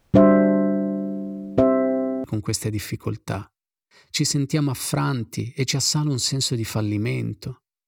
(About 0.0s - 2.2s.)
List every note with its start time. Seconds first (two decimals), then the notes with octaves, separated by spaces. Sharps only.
0.14 G3 D4 F#4 C5 E5
1.58 C4 G4 C5 E5